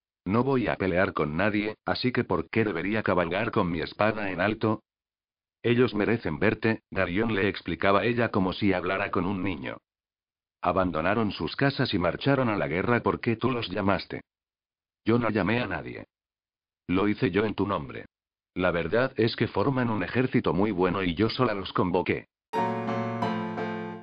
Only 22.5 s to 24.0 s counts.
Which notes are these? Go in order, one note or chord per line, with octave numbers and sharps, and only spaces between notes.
A#2 F#3 A3 A#5
A#2 F#3 A3
A2 F3 A3 B5
A2 F3 A3